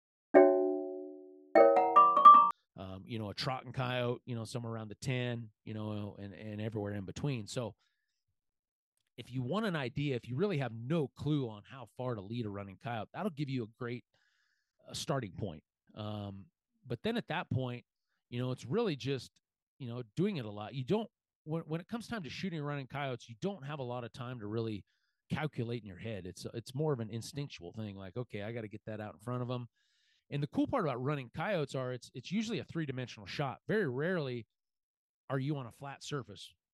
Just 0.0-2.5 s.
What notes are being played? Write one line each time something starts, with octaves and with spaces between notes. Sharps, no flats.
D4 F#4 C#5 E5 G5
E4 A#4 C#5 E5 G5
F#5 A#5
B5 D6
C#6
D6
A#5 C#6